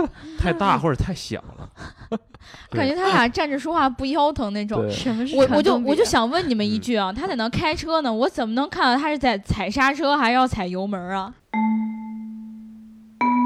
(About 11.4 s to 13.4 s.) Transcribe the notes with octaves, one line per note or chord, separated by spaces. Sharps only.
A3
B3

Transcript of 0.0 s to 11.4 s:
太大或者太小了。感觉他俩站着说话不腰疼那种。什么是我我就我就想问你们一嗯句啊，他在那开车呢，我怎么能看到他是在踩刹车还是要踩油门啊？